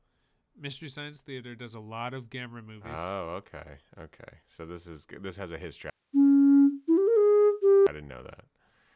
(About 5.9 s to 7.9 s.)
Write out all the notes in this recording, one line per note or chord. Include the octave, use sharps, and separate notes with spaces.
C#4
E4
G4
A#4
G#4
G4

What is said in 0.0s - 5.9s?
Mystery Science Theater does a lot of Gamera movies. Oh, okay, okay. So this is this has a history.